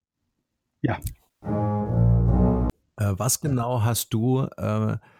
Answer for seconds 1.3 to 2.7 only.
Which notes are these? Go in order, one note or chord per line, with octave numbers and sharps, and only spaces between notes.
G#2
A#1
B1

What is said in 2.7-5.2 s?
Äh, was genau hast du äh,